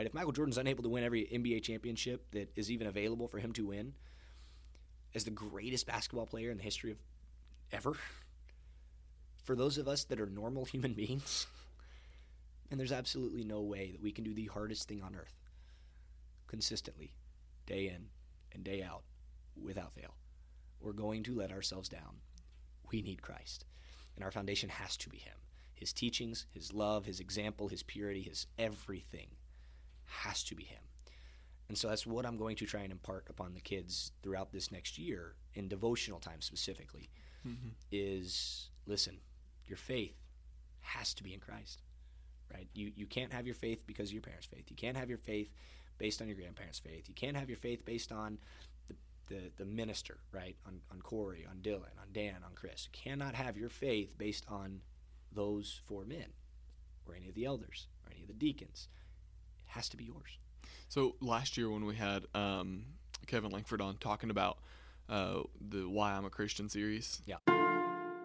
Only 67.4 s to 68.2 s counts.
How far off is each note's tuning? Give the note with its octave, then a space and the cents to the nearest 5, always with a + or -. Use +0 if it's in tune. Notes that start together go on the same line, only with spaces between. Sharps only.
F4 +15